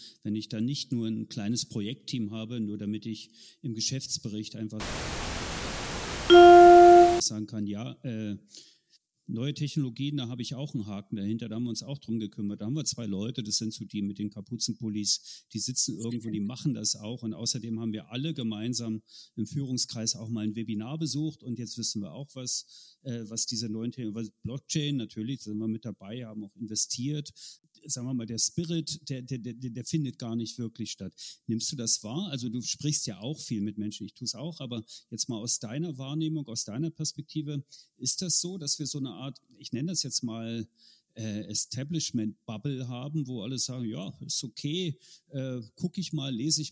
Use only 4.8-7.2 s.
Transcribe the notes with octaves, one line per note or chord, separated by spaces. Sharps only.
F4 F5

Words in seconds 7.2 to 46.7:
sagen kann, ja, äh, Neue Technologien, da habe ich auch einen Haken dahinter, da haben wir uns auch drum gekümmert. Da haben wir zwei Leute, das sind so die mit den Kapuzenpullis, die sitzen irgendwo, die machen das auch. Und außerdem haben wir alle gemeinsam im Führungskreis auch mal ein Webinar besucht und jetzt wissen wir auch, was äh, was diese neuen Themen, was Blockchain natürlich, sind wir mit dabei, haben auch investiert. Sagen wir mal, der Spirit, der, der, der, der findet gar nicht wirklich statt. Nimmst du das wahr? Also du sprichst ja auch viel mit Menschen, ich tue es auch, aber jetzt mal aus deiner Wahrnehmung, aus deiner Perspektive, ist das so, dass wir so eine Art, ich nenne das jetzt mal, äh, Establishment-Bubble haben, wo alle sagen, ja, ist okay, äh, gucke ich mal, lese ich